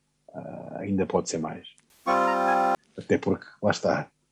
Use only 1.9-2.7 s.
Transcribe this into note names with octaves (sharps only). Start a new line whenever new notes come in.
G3 C4 F4 C#6
A#5
G#5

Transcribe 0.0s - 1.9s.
uh, ainda pode ser mais.